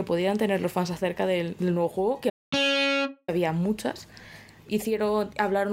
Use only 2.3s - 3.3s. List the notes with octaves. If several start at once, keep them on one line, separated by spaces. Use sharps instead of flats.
C#4